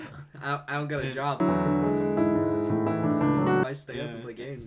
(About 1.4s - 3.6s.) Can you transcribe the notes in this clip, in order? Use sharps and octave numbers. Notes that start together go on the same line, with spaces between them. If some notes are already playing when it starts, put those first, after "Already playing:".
Already playing: D3 F#3 E4
E2
D3
G#3
G#3
G#2 E4
G#2
G#3
A2
E3 E4
A2 D4
C#2 D4
F#3
F#4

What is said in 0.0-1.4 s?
I, I don't got a job.